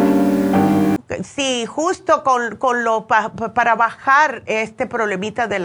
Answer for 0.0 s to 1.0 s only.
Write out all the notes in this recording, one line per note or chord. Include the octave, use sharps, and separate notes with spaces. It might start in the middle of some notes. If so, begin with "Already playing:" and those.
Already playing: G1 G2 G3 A#3 C#4
G#1 G2 D#3 G5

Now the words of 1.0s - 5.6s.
Sí, justo con, con lo para bajar este problemita del